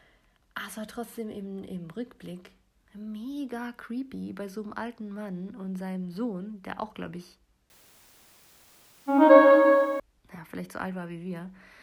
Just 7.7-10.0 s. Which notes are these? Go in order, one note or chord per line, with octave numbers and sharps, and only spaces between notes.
C#4
D#4
C#5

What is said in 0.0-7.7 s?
Aber war trotzdem im, im Rückblick mega creepy bei so einem alten Mann und seinem Sohn, der auch, glaube ich,